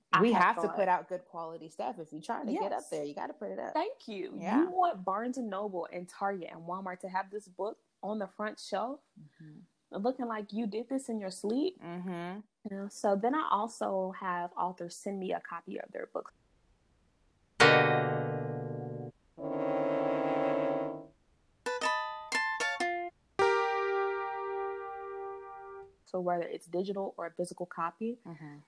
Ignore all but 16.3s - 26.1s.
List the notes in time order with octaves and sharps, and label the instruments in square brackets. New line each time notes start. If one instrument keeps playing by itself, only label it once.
[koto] B2 D3 A#3 F#4 G4 D#5
[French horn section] D3 D#3 C4 C#4 E4 C#5
[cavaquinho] B4 A5
D#5 A5 B5
A5 C6
C#5 F5 A5
F4
[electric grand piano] G4 A#4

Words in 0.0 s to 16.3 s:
we have, have to put out good quality stuff. If you're trying to yes. get up there, you got to put it up. Thank you. Yeah. You want Barnes and Noble and Target and Walmart to have this book on the front shelf, mm-hmm. looking like you did this in your sleep. Mm-hmm. You know, so then I also have authors send me a copy of their book,